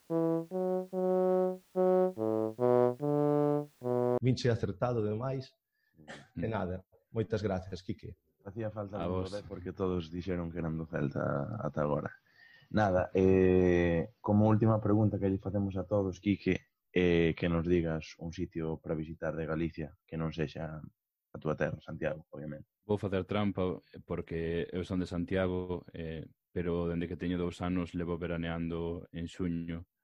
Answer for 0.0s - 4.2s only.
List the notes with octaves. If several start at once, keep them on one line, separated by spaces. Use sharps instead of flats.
E3
F#3
F#3
F#3
A2
B2
D3
B2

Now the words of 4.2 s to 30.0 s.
Vinche acertado demais. Mm. E nada, moitas gracias, Quique. Hacía falta a vos. porque todos dixeron que eran do Celta ata agora. Nada, eh, como última pregunta que lle facemos a todos, Quique, eh, que nos digas un sitio para visitar de Galicia que non sexa a túa terra, Santiago, obviamente. Vou facer trampa porque eu son de Santiago, eh, pero dende que teño dous anos levo veraneando en xuño